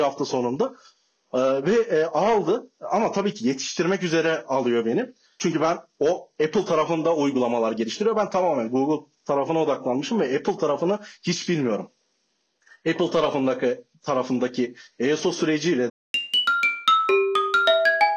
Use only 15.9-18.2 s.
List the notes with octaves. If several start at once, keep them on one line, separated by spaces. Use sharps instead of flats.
F7
F#7
F6
D7
E6
G4
D#6
F6
E5
G#6
G#5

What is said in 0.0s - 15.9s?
hafta sonunda. E, ve e, aldı. Ama tabii ki yetiştirmek üzere alıyor beni. Çünkü ben o Apple tarafında uygulamalar geliştiriyor. Ben tamamen Google tarafına odaklanmışım ve Apple tarafını hiç bilmiyorum. Apple tarafındaki tarafındaki ESO süreciyle